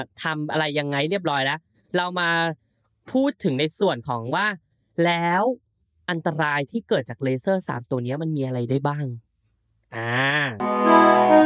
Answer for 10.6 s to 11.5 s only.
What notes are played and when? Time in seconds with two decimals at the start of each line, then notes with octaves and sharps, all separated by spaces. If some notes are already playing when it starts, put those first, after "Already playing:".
Already playing: B2 G#3 B3
10.85 E4
11.29 D#4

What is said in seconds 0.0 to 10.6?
ทำอะไรยังไงเรียบร้อยแล้วเรามาพูดถึงในส่วนของว่าแล้วอันตรายที่เกิดจากเลเซอร์สามตัวนี้มันมีอะไรได้บ้างอ่า